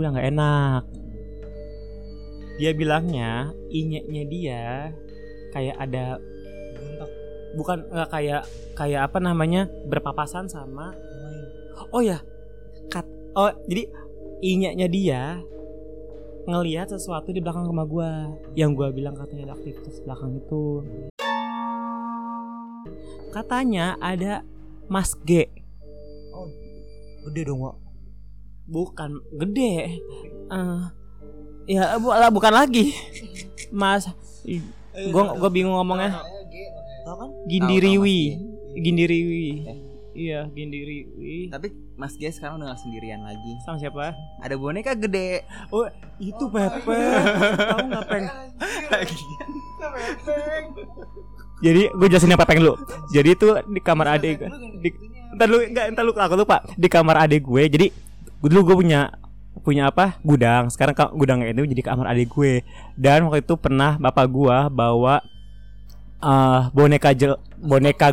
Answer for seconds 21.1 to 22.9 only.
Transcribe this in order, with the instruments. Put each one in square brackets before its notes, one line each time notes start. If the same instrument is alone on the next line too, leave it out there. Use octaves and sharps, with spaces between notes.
[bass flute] A#3 [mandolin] C#5 A5 A#5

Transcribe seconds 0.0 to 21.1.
udah nggak enak. Dia bilangnya inyeknya dia kayak ada bukan nggak kayak kayak apa namanya berpapasan sama oh ya kat oh jadi inyeknya dia ngelihat sesuatu di belakang rumah gua. Yang gua bilang katanya ada aktivitas belakang itu.